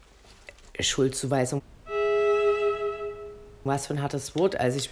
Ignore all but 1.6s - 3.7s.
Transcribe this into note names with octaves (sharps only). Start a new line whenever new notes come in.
G#4 E5